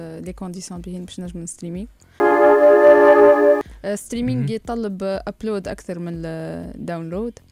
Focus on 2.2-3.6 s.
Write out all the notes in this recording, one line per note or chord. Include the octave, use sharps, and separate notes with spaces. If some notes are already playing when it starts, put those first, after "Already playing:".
Already playing: D4 F4 G#4 D5
D4 F4 G#4